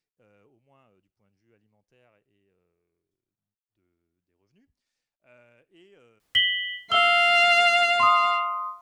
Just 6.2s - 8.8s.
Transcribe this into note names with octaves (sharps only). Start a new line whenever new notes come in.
B6 F#7 G7
F5 E6 G7
C6 D#6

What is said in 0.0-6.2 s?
au moins du point de vue alimentaire et des revenus. et